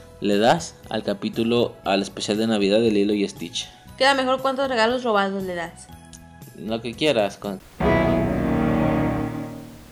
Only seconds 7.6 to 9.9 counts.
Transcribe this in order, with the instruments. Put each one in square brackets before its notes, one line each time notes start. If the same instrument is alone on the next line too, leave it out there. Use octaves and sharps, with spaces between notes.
[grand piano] D#1 B1 [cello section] B3 E4 G#4
[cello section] A#2 D#3 C#4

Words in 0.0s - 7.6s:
Le das al capítulo, al especial de Navidad de Lilo y Stitch. Queda mejor cuántos regalos robados le das. Lo que quieras,